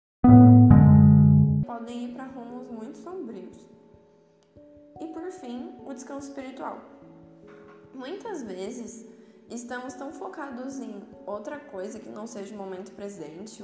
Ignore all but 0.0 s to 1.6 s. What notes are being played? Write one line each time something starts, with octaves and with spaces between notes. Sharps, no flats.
A2 B3
F#2 D3 G#3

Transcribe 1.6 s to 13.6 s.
podem ir para rumos muito sombrios. E por fim, o descanso espiritual. Muitas vezes estamos tão focados em outra coisa que não seja o momento presente